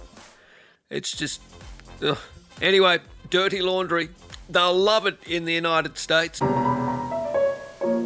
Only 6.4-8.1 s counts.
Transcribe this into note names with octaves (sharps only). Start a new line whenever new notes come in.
E1 E2 C3 A#5
A#5
B5
A#5
E5
D5
C#5
F3 A#3 C#5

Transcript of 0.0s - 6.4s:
It's just. Ugh. Anyway, dirty laundry. They'll love it in the United States.